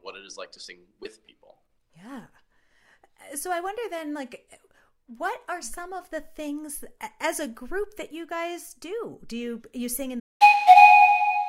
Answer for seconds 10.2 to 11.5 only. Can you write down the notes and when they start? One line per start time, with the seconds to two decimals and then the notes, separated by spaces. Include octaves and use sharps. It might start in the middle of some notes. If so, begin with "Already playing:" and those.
10.42 G#5
10.68 F#5
10.75 G#5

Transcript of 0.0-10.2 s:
what it is like to sing with people. Yeah. So I wonder then, like what are some of the things as a group that you guys do? Do you you sing in